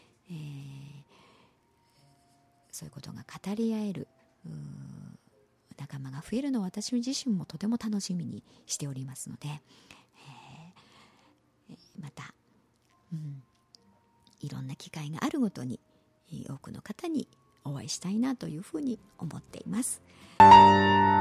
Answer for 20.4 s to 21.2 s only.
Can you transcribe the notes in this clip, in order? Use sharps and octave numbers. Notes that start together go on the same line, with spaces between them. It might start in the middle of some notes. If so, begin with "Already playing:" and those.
Already playing: G2 A5
A#5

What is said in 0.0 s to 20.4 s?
えー、そういうことが語り合える仲間が増えるのを私自身もとても楽しみにしておりますので、えー、また、うん、いろんな機会があるごとに多くの方にお会いしたいなというふうに思っています。